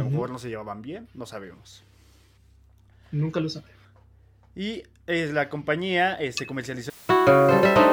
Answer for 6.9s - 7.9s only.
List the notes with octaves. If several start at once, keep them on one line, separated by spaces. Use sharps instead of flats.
E4 F#4
C#3
G3 A4 C5
G3 E5
A3 C4 D4 D#4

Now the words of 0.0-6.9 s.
lo mejor no se llevaban bien, no sabemos. Nunca lo sabré. Y eh, la compañía este, comercializó